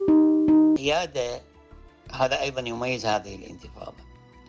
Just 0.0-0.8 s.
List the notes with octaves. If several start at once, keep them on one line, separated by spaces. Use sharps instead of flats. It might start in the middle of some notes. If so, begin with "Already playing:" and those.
Already playing: G4
D#4
D#4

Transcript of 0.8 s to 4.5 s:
قيادة هذا أيضا يميز هذه الانتفاضة.